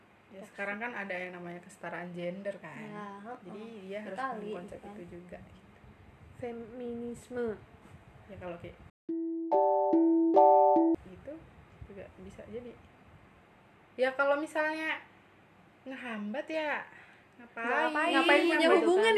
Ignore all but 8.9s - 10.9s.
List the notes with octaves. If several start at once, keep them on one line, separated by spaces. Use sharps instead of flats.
E4
G4 D5 F#5 A5
E4
G4 D5 F#5 A5
E4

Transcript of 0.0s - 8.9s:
Ya, sekarang kan ada yang namanya kesetaraan gender kan ya jadi heeh. dia harus paham konsep kan. itu juga feminisme ya kalau kayak